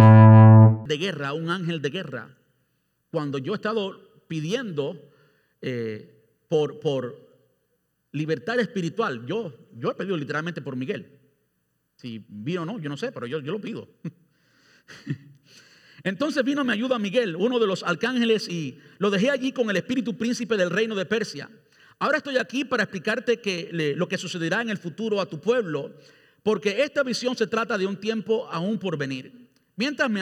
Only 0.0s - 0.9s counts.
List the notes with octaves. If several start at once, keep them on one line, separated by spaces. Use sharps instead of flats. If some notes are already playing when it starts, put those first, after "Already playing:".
Already playing: A2